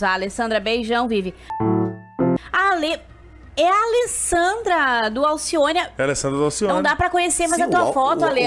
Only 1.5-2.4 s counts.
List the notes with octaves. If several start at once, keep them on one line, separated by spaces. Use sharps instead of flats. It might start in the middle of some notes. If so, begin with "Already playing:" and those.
Already playing: A5
A2 F#3
C3 F3